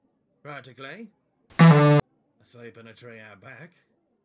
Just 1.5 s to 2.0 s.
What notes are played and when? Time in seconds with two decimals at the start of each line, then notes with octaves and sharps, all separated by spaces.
1.60 E3
1.71 D3